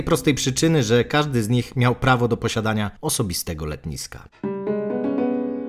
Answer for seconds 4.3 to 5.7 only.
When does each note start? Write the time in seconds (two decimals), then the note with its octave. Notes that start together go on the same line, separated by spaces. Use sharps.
4.43 G3
4.67 G#3
4.90 B3
5.04 C#4
5.18 B3